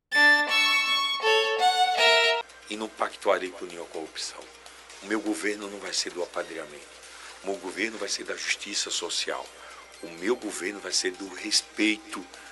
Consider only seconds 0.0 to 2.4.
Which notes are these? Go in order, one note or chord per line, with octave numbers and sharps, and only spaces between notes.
D4 A6
C#6 E6
C#6
A4 C#5
F#5
A#4 E5